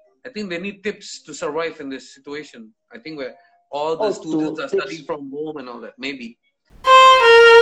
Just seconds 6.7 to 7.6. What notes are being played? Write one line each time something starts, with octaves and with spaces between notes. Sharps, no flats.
C5
A#4